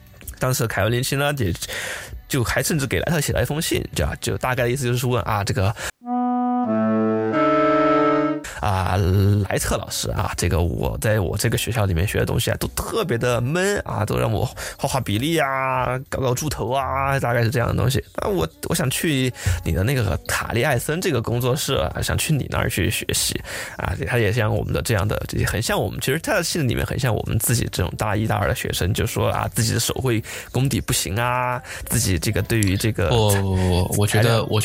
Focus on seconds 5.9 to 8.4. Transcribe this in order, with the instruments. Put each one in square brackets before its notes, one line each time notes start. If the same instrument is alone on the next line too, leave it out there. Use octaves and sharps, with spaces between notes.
[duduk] B3
[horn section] A2 [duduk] A3
[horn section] D3 D#4 [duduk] A4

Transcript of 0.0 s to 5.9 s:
当时凯文林奇呢也。就还甚至给莱特写了一封信，就就大概的意思就是问啊，这个